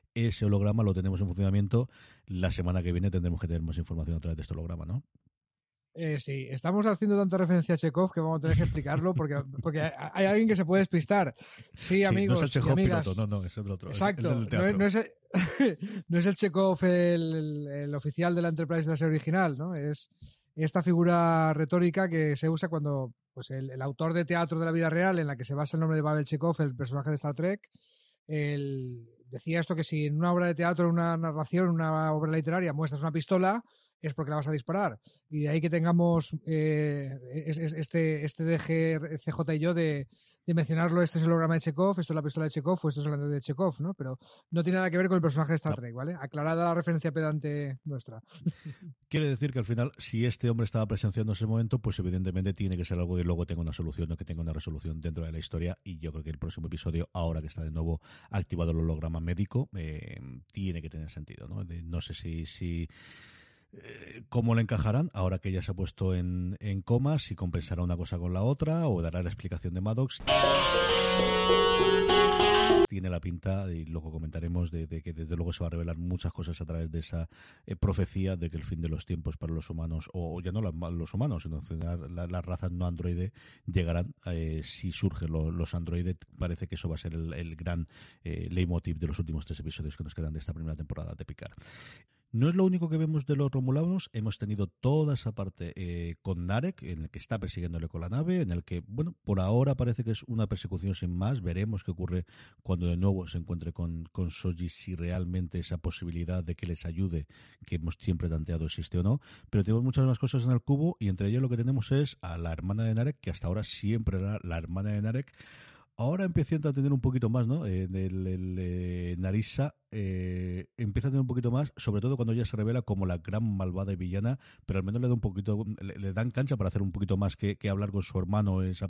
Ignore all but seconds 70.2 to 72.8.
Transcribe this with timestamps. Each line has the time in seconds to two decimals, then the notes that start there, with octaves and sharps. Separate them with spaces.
70.28 C#3 D#5 F5
70.43 C#5 D#5
70.54 F#3
70.59 F3
70.74 A#4 C5
70.89 F#3 A#4 C5
71.19 A4 B4
71.49 G#4 A#4
71.79 G4 A4
72.09 F#3 F#4 G#4
72.39 G#3 F#4 G#4
72.54 A3
72.70 F4 G4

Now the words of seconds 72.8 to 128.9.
Tiene la pinta, y luego comentaremos, de, que desde luego se va a revelar muchas cosas a través de esa eh, profecía de que el fin de los tiempos para los humanos, o ya no los humanos, sino las razas no androide, llegarán eh, si surgen los androides. Parece que eso va a ser el, gran leitmotiv de los últimos tres episodios que nos quedan de esta primera temporada de Picar. No es lo único que vemos de los romulanos, hemos tenido toda esa parte eh, con Narek, en el que está persiguiéndole con la nave, en el que, bueno, por ahora parece que es una persecución sin más, veremos qué ocurre cuando de nuevo se encuentre con, con Soji, si realmente esa posibilidad de que les ayude, que hemos siempre tanteado, existe o no, pero tenemos muchas más cosas en el cubo y entre ellas lo que tenemos es a la hermana de Narek, que hasta ahora siempre era la hermana de Narek, Ahora empieza a tener un poquito más, ¿no? Eh, el, el, eh, Narisa eh, empieza a tener un poquito más, sobre todo cuando ella se revela como la gran malvada y villana, pero al menos le da un poquito, le, dan cancha para hacer un poquito más que, hablar con su hermano esa